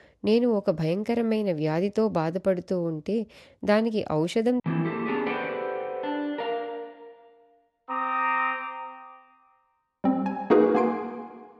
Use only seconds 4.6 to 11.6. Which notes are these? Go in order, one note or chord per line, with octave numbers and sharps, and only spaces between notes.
E3 A#3 C4 E4
A#3 G4 A4
B3 C#4 D4 G4 G#4
G4 A4 B4 C5 D5 F#5
D4
A#4 F5
C4 A#5 D6 D#6
G3 C4
G#5
A#3 D#4 F#4 G#4 A#4 B4
A#3 F#5 G#5 C6 D7